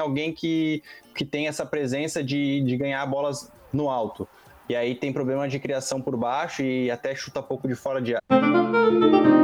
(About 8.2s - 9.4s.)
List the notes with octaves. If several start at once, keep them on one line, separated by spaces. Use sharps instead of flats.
A3 C4
D4
F4
A#4
A4
F4
D#4 A4
D4 G4
C4 D#4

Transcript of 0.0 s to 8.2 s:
alguém que, que tem essa presença de, de ganhar bolas no alto. e aí tem problema de criação por baixo e até chuta pouco de fora, de,